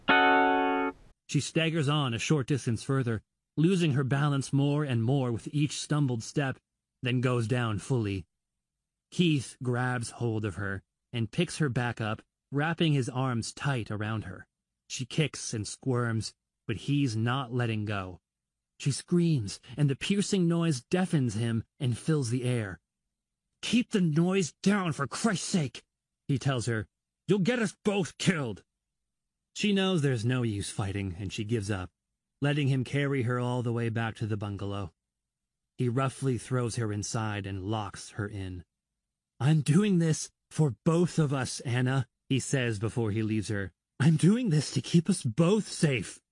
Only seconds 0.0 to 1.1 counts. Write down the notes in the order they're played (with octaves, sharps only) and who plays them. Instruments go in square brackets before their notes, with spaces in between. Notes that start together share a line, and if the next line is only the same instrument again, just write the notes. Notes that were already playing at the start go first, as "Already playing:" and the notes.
[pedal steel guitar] C#4 F#4 A4 D#5 F#5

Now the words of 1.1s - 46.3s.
She staggers on a short distance further, losing her balance more and more with each stumbled step, then goes down fully. Keith grabs hold of her and picks her back up, wrapping his arms tight around her. She kicks and squirms, but he's not letting go. She screams, and the piercing noise deafens him and fills the air. Keep the noise down, for Christ's sake! he tells her. You'll get us both killed. She knows there's no use fighting, and she gives up, letting him carry her all the way back to the bungalow. He roughly throws her inside and locks her in. I'm doing this for both of us, Anna, he says before he leaves her. I'm doing this to keep us both safe.